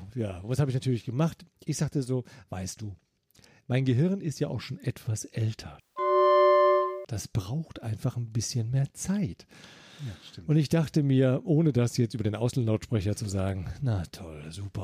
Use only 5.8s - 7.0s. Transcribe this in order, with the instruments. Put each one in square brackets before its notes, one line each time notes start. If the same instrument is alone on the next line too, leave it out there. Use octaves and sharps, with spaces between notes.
[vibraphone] F#4 [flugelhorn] D5 [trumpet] C6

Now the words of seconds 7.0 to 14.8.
Das braucht einfach ein bisschen mehr Zeit. Ja. Und ich dachte mir, ohne das jetzt über den Außenlautsprecher zu sagen, na toll, super